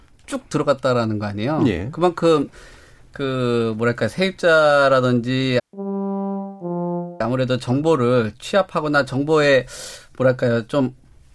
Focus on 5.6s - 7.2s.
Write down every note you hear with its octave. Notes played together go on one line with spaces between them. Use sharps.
G3
F3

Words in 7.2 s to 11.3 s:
아무래도 정보를 취합하거나 정보에 뭐랄까요 좀